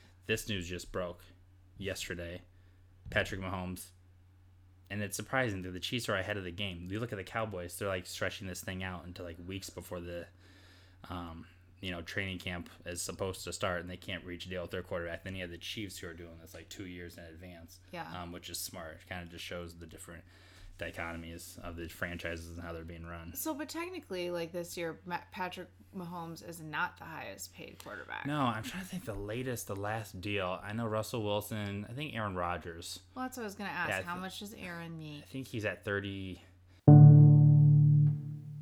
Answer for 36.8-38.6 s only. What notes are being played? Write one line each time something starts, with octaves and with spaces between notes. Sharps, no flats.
A2 D3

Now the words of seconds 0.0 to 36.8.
This news just broke yesterday. Patrick Mahomes. And it's surprising that the Chiefs are ahead of the game. You look at the Cowboys; they're like stretching this thing out into like weeks before the, um, you know, training camp is supposed to start, and they can't reach a deal with their quarterback. Then you have the Chiefs who are doing this like two years in advance, Yeah. um, which is smart. It kind of just shows the different dichotomies of the franchises and how they're being run. So, but technically, like this year, Patrick Mahomes is not the highest paid quarterback. No, I'm trying to think the latest, the last deal. I know Russell Wilson. I think Aaron Rodgers. Well, that's what I was gonna ask. Yeah, How thi- much does Aaron need? I think he's at 30.